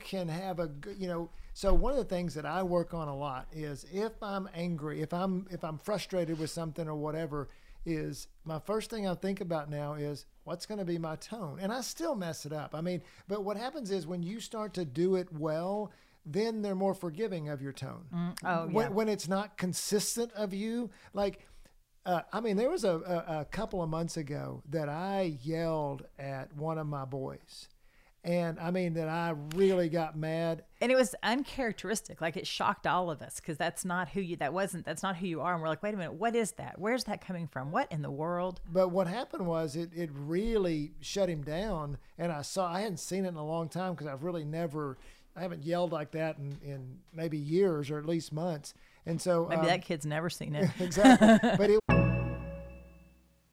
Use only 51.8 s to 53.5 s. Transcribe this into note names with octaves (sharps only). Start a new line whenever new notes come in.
B1 E3 C#5 E7